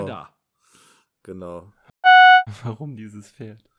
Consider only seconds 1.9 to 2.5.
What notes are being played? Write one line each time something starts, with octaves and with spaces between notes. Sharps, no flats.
F#5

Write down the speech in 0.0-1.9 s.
Fall da. Genau.